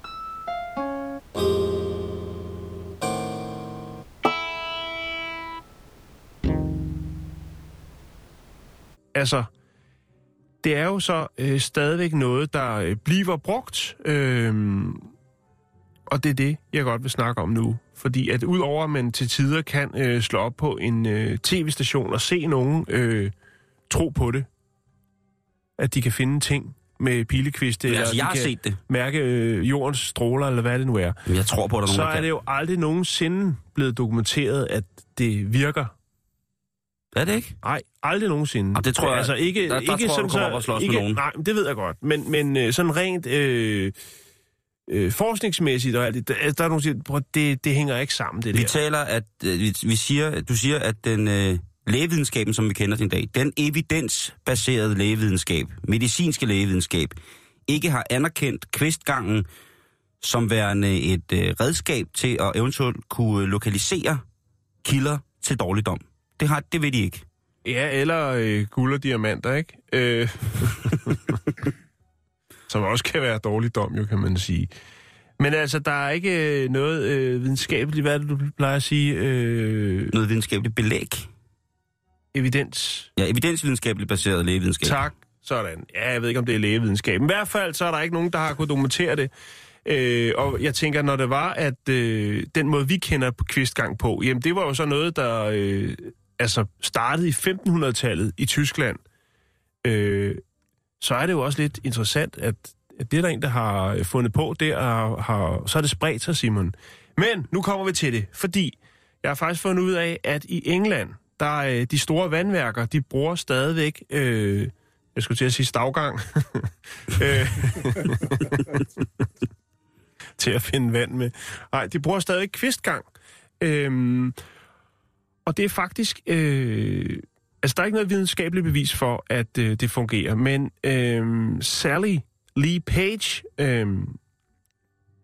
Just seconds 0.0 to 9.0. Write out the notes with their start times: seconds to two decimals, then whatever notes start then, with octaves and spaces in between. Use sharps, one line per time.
0.04 E6
0.47 F5
0.77 C#4
1.35 A1 F2 G#3 G4 D#6
3.02 A2 D#3 C4 F#5 G5 D6
4.25 E4 E6
6.44 C2 F2 D#3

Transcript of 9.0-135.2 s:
altså, det er jo så øh, stadigvæk noget, der øh, bliver brugt. Øh, og det er det, jeg godt vil snakke om nu. Fordi at udover at man til tider kan øh, slå op på en øh, tv-station og se nogen øh, tro på det, at de kan finde ting med pilekviste, Men altså, de jeg har set det. mærke øh, jordens stråler, eller hvad det nu er, jeg tror på, at der er nogen, så der er det jo aldrig nogensinde blevet dokumenteret, at det virker. Er det ikke? Nej, aldrig nogensinde. Og det tror jeg- altså ikke, der- der ikke tror jeg, du sådan, kommer op og slås med ikke, nogen. Nej, det ved jeg godt. Men, men øh, sådan rent øh, øh, forskningsmæssigt og alt det, der, der er nogen, der siger, "Prøv, det, det hænger ikke sammen, det Vi der. taler, at øh, vi, vi siger, du siger, at den øh, lægevidenskaben, som vi kender den i dag, den evidensbaserede lægevidenskab, medicinske lægevidenskab, ikke har anerkendt kvistgangen som værende et øh, redskab til at eventuelt kunne lokalisere kilder til dårligdom. Det, har, det ved de ikke. Ja, eller øh, guld og diamanter, ikke? Øh, som også kan være dårligdom, jo, kan man sige. Men altså, der er ikke øh, noget øh, videnskabeligt, hvad det, du plejer at sige? Øh, Noget videnskabeligt belæg. evidens. Ja, evidensvidenskabeligt baseret lægevidenskab. Tak. Sådan. Ja, jeg ved ikke, om det er lægevidenskab. Men i hvert fald, så er der ikke nogen, der har kunnet dokumentere det. Øh, og jeg tænker, når det var, at øh, den måde, vi kender på kvistgang på, jamen det var jo så noget, der øh, altså startede i 1500-tallet i Tyskland. Øh, så er det jo også lidt interessant, at, at det er der en, der har fundet på der, og har, så er det spredt sig, Simon. Men nu kommer vi til det, fordi jeg har faktisk fundet ud af, at i England, der er de store vandværker, de bruger stadigvæk, øh, jeg skulle til at sige stavgang, øh, til at finde vand med. Nej, de bruger stadigvæk kvistgang. Øhm, og det er faktisk... Øh, altså, der er ikke noget videnskabeligt bevis for, at øh, det fungerer, men øh, Sally Lee Page... Øh,